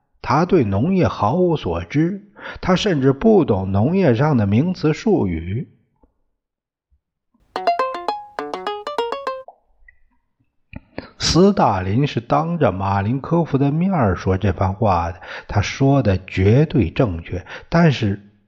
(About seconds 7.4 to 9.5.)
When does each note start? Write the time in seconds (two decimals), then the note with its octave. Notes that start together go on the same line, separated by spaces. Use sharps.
7.56 F#3
7.67 F5
7.79 C5
7.94 F4
8.08 G#5
8.39 D3
8.54 F#3
8.67 G#4
8.87 D5
8.98 A#4
9.12 C#5
9.27 C5